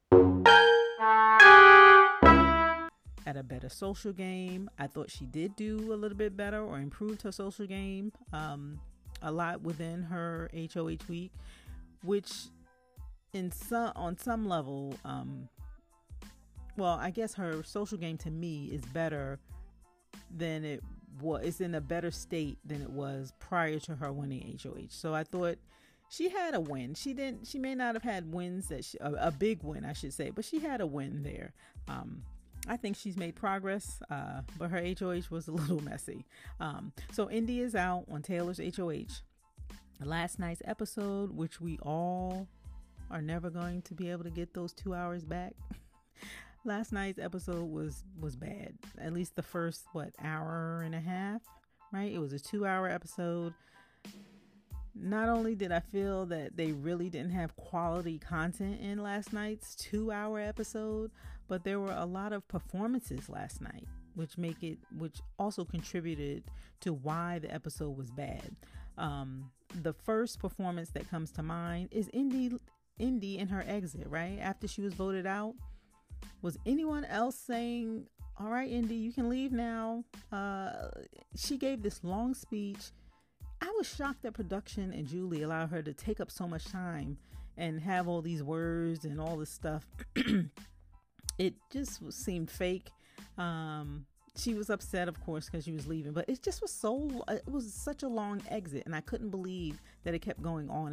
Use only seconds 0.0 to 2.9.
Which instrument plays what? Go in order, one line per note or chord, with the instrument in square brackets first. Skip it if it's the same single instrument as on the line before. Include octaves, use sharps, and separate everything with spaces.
[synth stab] F#2
A#4 G#5 G6
[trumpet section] A3
[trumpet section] G4 G#4 F#5 [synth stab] G#5
[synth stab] C#2 E5 [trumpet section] E4